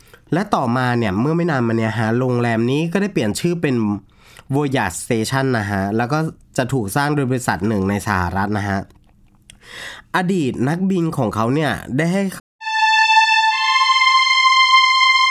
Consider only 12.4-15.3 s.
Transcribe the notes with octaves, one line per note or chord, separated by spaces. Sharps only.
A5
C6